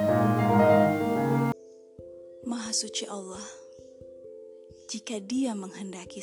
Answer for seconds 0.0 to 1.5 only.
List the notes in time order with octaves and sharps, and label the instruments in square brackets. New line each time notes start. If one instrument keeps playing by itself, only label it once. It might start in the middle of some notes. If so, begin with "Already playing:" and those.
Already playing: [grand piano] G#2 D#5
A#2
G#3
G#2 F5
G#2 A#4
D#5
D#3 F5
D#3
A#3
C#3
A#3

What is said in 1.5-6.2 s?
Maha suci Allah, jika Dia menghendaki